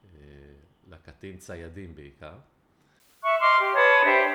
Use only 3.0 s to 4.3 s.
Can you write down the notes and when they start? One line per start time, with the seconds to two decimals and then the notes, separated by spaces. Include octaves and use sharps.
3.23 E5 C#6 F#6
3.40 D#5 C6 D6 F6
3.59 G4
3.74 B4 C#5 A5 D#6
4.04 D4 G4 C5 E5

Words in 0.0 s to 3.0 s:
לקטים ציידים בעיקר,